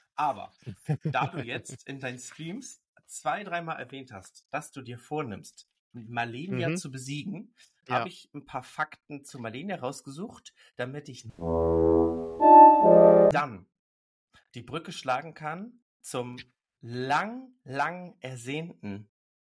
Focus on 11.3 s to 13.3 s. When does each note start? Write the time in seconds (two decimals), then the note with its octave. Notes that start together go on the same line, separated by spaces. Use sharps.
11.41 E2
12.41 D4 D#4 F4 A5
12.83 F3 G#3 G4 D5 D#5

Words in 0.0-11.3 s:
Aber da du jetzt in deinen Streams zwei, dreimal erwähnt hast, dass du dir vornimmst, Malenia Mhm. zu besiegen, Ja. habe ich ein paar Fakten zu Malenia rausgesucht, damit ich Mhm.